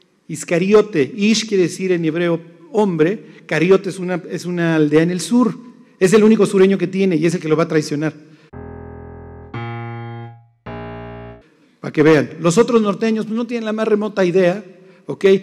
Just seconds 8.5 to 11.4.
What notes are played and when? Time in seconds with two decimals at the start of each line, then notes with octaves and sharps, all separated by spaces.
8.53 E1
9.54 A#2
10.66 A#1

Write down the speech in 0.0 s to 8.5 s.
Iscariote. Ish quiere decir en hebreo hombre. Cariote es una, es una aldea en el sur. Es el único sureño que tiene y es el que lo va a traicionar.